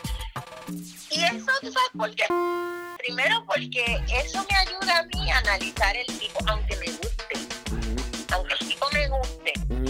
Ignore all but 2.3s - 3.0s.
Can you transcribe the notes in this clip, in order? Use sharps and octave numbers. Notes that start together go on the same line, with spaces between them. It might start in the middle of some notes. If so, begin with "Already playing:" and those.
Already playing: F4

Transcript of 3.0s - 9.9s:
Primero porque eso me ayuda a mí a analizar el tipo, aunque me guste, aunque el tipo me guste.